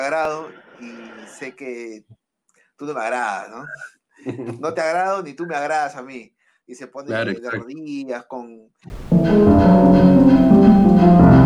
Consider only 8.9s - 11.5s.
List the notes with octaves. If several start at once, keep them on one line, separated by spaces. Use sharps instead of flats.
E3
G#3
G2
F#3
C#3
F#3
C4
E4
G3
G3
F3
F3
C2